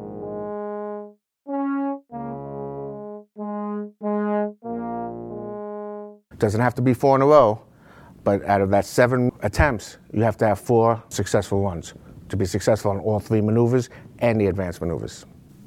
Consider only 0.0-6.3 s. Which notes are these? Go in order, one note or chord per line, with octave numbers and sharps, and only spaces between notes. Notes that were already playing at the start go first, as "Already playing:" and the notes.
Already playing: A#1 G#2 D#3
G#3
C#4
C#2 C#3 A#3
G#3
G#3
G#3
G#3
A#1 A#2 A#3
G#3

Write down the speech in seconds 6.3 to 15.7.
It doesn't have to be four in a row, but out of that seven attempts, you have to have four successful runs to be successful on all three maneuvers and the advanced maneuvers.